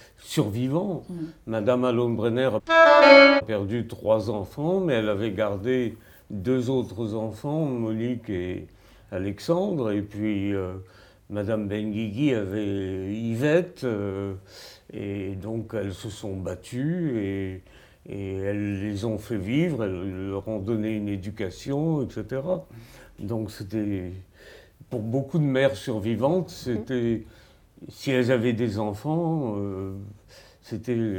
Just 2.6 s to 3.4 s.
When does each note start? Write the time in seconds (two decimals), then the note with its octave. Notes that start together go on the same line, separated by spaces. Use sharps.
2.69 E4
2.85 D4
3.01 C#4